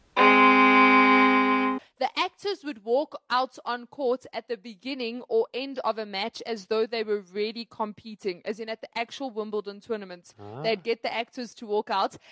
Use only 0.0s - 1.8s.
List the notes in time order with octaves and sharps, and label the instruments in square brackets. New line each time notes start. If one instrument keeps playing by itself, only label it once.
[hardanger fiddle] G#3 C4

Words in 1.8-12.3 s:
The actors would walk out on court at the beginning or end of a match as though they were really competing, as in at the actual Wimbledon tournament. Ah. They'd get the actors to walk out.